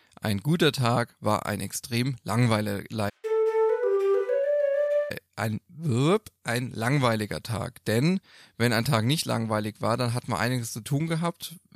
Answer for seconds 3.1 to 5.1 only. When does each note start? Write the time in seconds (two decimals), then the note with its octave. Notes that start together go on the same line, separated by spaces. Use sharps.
3.24 A4
3.46 A4
3.69 B4
3.83 G4
4.00 G4
4.14 B4
4.29 C#5
4.44 D5
4.60 C#5
4.74 D5
4.90 D5